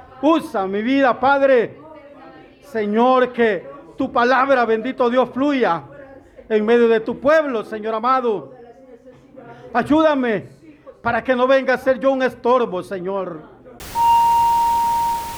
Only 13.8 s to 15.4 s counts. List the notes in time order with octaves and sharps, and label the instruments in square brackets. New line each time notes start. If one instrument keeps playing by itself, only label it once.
[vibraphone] A#5